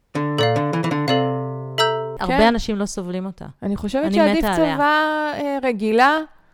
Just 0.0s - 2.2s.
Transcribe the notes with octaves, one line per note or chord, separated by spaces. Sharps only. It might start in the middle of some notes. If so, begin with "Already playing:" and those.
D3
A#2 A4 D5 F5
D3
E3
E3
D3
C3 A4 D5 F5
A4 E5 A#5 E6 G6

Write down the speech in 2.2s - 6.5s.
כן. הרבה אנשים לא סובלים אותה. אני חושבת אני שעדיף מתה עליה. צבא אה, רגילה.